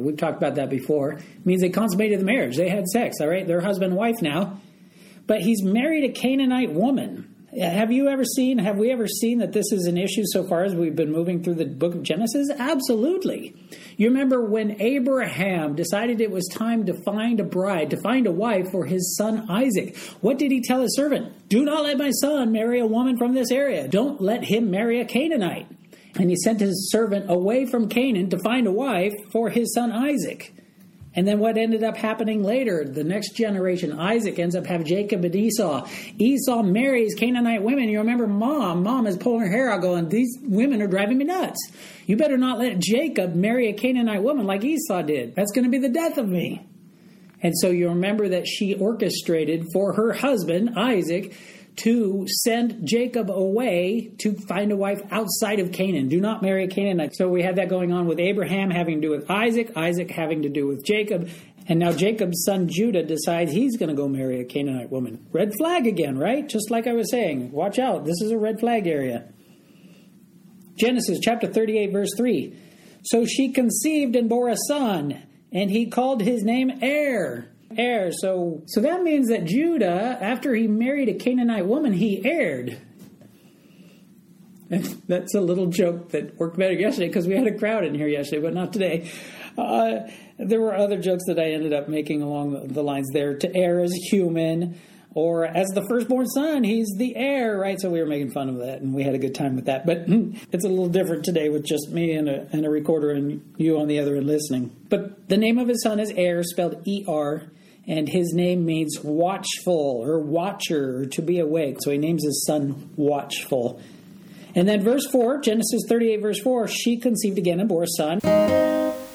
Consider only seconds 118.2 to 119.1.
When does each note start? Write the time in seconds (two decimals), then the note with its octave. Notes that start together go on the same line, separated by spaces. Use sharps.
118.24 G#3 D#4
118.48 C4 D#4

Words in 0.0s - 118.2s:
We've talked about that before. It means they consummated the marriage. They had sex, all right? They're husband and wife now. But he's married a Canaanite woman. Have you ever seen, have we ever seen that this is an issue so far as we've been moving through the book of Genesis? Absolutely. You remember when Abraham decided it was time to find a bride, to find a wife for his son Isaac. What did he tell his servant? Do not let my son marry a woman from this area. Don't let him marry a Canaanite. And he sent his servant away from Canaan to find a wife for his son Isaac. And then what ended up happening later, the next generation, Isaac ends up having Jacob and Esau. Esau marries Canaanite women. You remember mom, mom is pulling her hair out going, these women are driving me nuts. You better not let Jacob marry a Canaanite woman like Esau did. That's going to be the death of me. And so you remember that she orchestrated for her husband, Isaac, to send Jacob away to find a wife outside of Canaan. Do not marry a Canaanite. So we had that going on with Abraham having to do with Isaac, Isaac having to do with Jacob, and now Jacob's son Judah decides he's going to go marry a Canaanite woman. Red flag again, right? Just like I was saying. Watch out. This is a red flag area. Genesis chapter 38, verse 3. So she conceived and bore a son, and he called his name Er. Heir. So, so that means that Judah, after he married a Canaanite woman, he heired. That's a little joke that worked better yesterday because we had a crowd in here yesterday, but not today. Uh, there were other jokes that I ended up making along the lines there. To heir is human, or as the firstborn son, he's the heir, right? So we were making fun of that, and we had a good time with that. But it's a little different today with just me and a, and a recorder and you on the other end listening. But the name of his son is Er, spelled E R, and his name means watchful or watcher or to be awake. So he names his son Watchful. And then verse 4, Genesis 38, verse 4, she conceived again and bore a son,